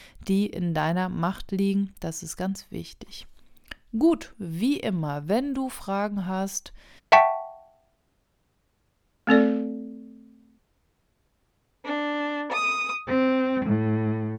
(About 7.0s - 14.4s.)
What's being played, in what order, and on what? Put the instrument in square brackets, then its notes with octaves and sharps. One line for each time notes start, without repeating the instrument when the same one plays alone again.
[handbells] E5 F#5 G5 A5 C#6 B6
[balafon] A3 C4 A4 D5
[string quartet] D4
D#6
C4
A2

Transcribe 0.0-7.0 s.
die in deiner Macht liegen. Das ist ganz wichtig. Gut, wie immer, wenn du Fragen hast,